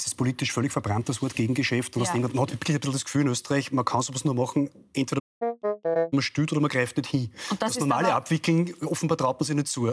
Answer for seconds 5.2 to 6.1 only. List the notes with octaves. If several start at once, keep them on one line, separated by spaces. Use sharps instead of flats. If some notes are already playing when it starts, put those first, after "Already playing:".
A#3
G#3
E3
E3